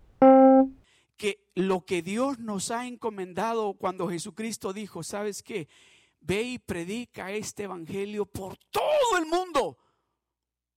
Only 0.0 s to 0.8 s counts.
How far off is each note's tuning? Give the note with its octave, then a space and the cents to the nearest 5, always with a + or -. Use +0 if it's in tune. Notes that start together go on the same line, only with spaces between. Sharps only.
C4 +20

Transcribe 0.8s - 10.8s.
que lo que Dios nos ha encomendado cuando Jesucristo dijo, ¿sabes qué? Ve y predica este evangelio por todo el mundo.